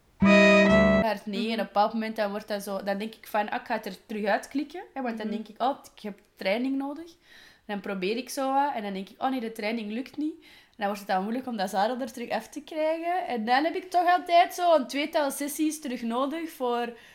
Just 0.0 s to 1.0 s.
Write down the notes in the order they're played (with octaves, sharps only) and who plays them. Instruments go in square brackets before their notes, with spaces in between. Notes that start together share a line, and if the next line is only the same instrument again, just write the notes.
[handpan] G3 [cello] E4 D#5
[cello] D2 E5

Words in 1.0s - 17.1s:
hard nee. En op een bepaald moment dan wordt dat zo, dan denk ik van, ah, ik ga het er terug uitklikken. Hè? Want dan denk ik, oh, ik heb training nodig. En dan probeer ik zo wat. En dan denk ik, oh nee, de training lukt niet. En dan wordt het dan moeilijk om dat zadel er terug af te krijgen. En dan heb ik toch altijd zo een tweetal sessies terug nodig voor...